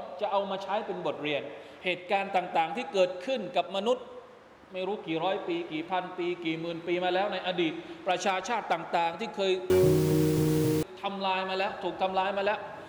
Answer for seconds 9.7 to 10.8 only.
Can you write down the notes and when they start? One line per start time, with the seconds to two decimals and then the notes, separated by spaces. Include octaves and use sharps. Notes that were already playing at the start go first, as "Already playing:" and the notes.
Already playing: F#2 F#3
9.83 D#3
10.10 D#3
10.37 D#3
10.64 D#3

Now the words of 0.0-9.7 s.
จะเอามาใช้เป็นบทเรียนเหตุการณ์ต่าง ๆ ที่เกิดขึ้นกับมนุษย์ไม่รู้กี่ร้อยปี กี่พันปี กี่หมื่นปีมาแล้วในอดีตประชาชาติต่างๆ ที่เคย